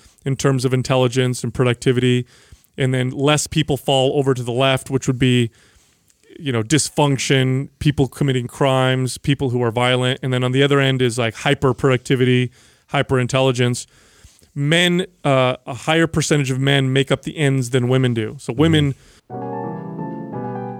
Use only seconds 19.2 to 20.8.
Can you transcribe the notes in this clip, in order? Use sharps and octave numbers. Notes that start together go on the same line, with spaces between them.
B2 G3 A#3 C#4 F#5
G#5
A5
C#3 E3 G3
C#3 F3 A3 A5
B2 G3 B3 G#5
G#5
G5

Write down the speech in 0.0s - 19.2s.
in terms of intelligence and productivity, and then less people fall over to the left, which would be you know dysfunction, people committing crimes, people who are violent, and then on the other end is like hyper productivity, hyper intelligence. Men, uh, a higher percentage of men make up the ends than women do. So women,